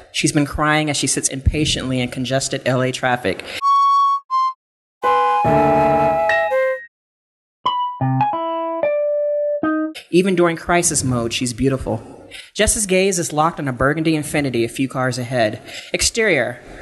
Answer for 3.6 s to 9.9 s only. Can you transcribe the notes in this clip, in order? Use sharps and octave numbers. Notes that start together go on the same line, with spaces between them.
C#6
C6
B4 G#5 C6
F#1 D2 D3 E5
A#6 E7
C5
B5
C3
G#5
E4
D5
D#4